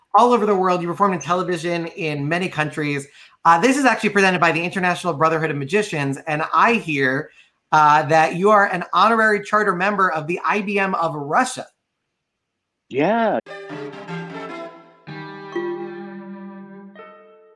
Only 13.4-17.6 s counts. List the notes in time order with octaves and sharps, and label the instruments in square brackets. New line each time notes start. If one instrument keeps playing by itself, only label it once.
[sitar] G4 C5 D5
C#3 G#3
B2 G3
E3 G4
F2 A4
B3 E4
[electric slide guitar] D#3 G#5 [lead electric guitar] G3
[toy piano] F4 C#6
[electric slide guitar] A4 D#5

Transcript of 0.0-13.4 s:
all over the world. You performed in television in many countries. this is actually presented by the International Brotherhood of Magicians, and I hear uh, that you are an honorary charter member of the IBM of Russia. Yeah,